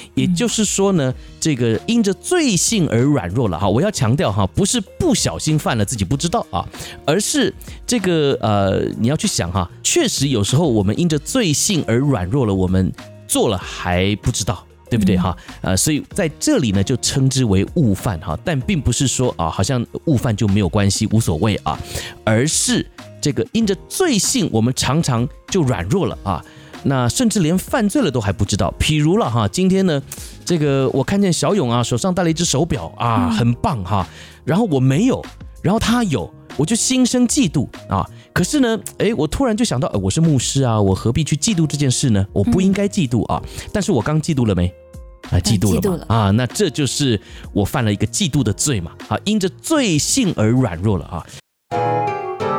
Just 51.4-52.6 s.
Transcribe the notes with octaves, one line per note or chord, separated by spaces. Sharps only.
A#2 D#3 E3 G#4 F5 G#5
G4
F#4
D#2 C#3 G3 G4 A4 C5